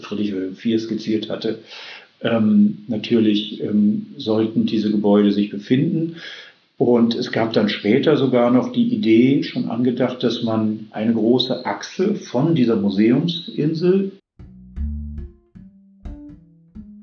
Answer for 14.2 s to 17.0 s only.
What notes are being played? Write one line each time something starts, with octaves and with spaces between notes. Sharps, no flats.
B1
D2
F4
G3
D4
E3
G#3